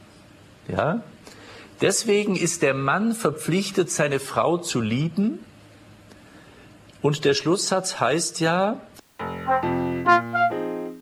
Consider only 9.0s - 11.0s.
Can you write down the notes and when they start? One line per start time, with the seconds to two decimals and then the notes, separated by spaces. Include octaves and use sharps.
9.19 F1
9.48 C4
9.62 F2 C3 F3
10.06 A#2 F4
10.35 F5
10.50 F3 C4 D#4 G#4